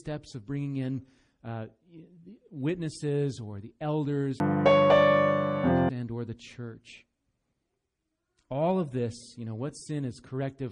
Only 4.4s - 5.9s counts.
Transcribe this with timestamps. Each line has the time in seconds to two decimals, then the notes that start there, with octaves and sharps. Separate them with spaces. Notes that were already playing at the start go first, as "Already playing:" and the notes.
Already playing: G2 D3 F3
4.66 C#5
4.90 D5
5.63 F2 C3 F3